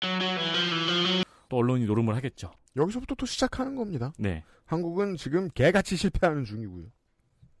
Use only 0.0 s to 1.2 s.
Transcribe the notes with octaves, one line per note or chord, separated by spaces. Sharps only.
F#3
F#3
E3
F3
E3
F3
F#3